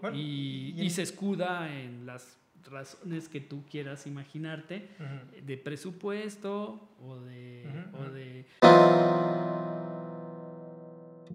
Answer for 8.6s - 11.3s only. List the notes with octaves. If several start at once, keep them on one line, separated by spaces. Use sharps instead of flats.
B2 E3 F#3 C4 D#4 F4